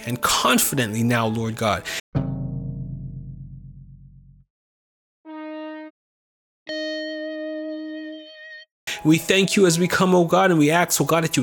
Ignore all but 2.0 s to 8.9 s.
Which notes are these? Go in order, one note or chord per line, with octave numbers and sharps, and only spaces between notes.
F#1 C3 D#3 F#3
D#4
D#4 D#5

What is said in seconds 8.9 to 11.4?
We thank you as we come, O God, and we ask, O God, that you